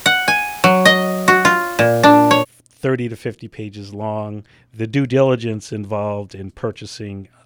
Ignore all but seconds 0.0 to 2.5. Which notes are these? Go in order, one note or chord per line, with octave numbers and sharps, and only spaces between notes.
F#5
G#5
F#3
D#5
F#4
F4
A#2
D4
C#5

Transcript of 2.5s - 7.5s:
30 to 50 pages long. The due diligence involved in purchasing